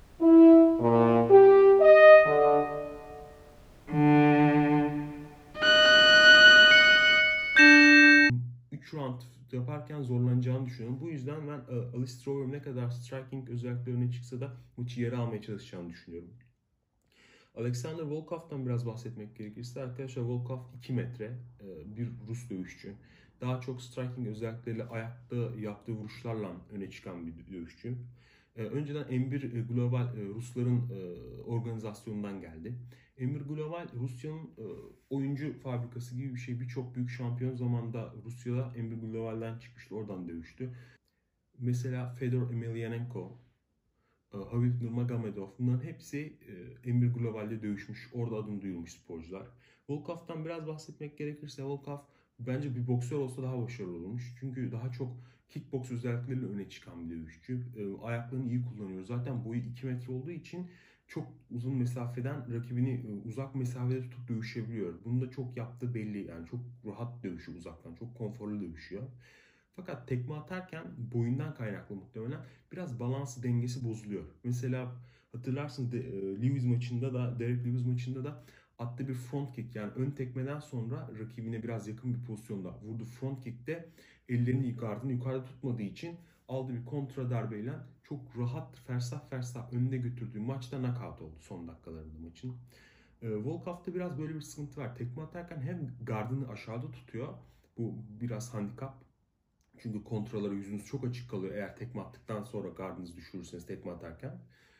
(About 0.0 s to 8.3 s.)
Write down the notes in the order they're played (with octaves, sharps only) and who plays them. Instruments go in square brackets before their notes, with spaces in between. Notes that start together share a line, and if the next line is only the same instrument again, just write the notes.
[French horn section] E4
A#2
G4
D#5
D3
[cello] D3
[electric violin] D#5 F#6
[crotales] C#7
[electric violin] D4 [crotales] G6 A#6 E7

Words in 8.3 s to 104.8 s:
3 round yaparken zorlanacağını düşünüyorum. Bu yüzden ben e, Alistair Overeem ne kadar striking özelliklerine çıksa da maçı yere almaya çalışacağını düşünüyorum. Alexander Volkov'tan biraz bahsetmek gerekirse arkadaşlar Volkov 2 metre e, bir Rus dövüşçü. Daha çok striking özellikleriyle ayakta yaptığı vuruşlarla öne çıkan bir dövüşçü. E, önceden M1 e, Global Rusların organizasyonundan geldi. M1 Global Rusya'nın oyuncu fabrikası gibi bir şey. Birçok büyük şampiyon zamanda Rusya'da M1 Global'den çıkmıştı. Oradan dövüştü. Mesela Fedor Emelianenko, Habib Nurmagomedov bunların hepsi e, Emir Global'de dövüşmüş, orada adını duyurmuş sporcular. Volkov'tan biraz bahsetmek gerekirse Volkov bence bir boksör olsa daha başarılı olmuş. Çünkü daha çok kickbox özellikleriyle öne çıkan bir dövüşçü. E, ayaklarını iyi kullanıyor. Zaten boyu 2 metre olduğu için çok uzun mesafeden rakibini e, uzak mesafede tutup dövüşebiliyor. Bunu da çok yaptığı belli. Yani çok rahat dövüşüyor uzaktan. Çok konforlu dövüşüyor. Fakat tekme atarken boyundan kaynaklı muhtemelen biraz balansı dengesi bozuluyor. Mesela hatırlarsın de, e, Lewis maçında da Derek Lewis maçında da attığı bir front kick yani ön tekmeden sonra rakibine biraz yakın bir pozisyonda vurdu front kickte ellerini yukarıdan yukarıda tutmadığı için aldığı bir kontra darbeyle çok rahat fersah fersah önüne götürdüğü maçta knockout oldu son dakikalarında maçın. E, Volkov'da biraz böyle bir sıkıntı var. Tekme atarken hem gardını aşağıda tutuyor. Bu biraz handikap. Çünkü kontralara yüzünüz çok açık kalıyor eğer tekme attıktan sonra gardınızı düşürürseniz tekme atarken.